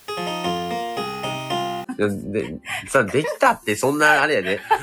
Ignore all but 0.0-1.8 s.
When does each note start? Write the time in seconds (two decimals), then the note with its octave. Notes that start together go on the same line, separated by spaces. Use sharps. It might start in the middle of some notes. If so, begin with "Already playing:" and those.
0.08 G#4
0.17 F3
0.27 D#4
0.44 F2 F4
0.71 A#3
0.97 C2 G#4
1.23 C3 D#4
1.50 C2 F4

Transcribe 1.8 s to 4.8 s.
で、さ、できたってそんなあれやね。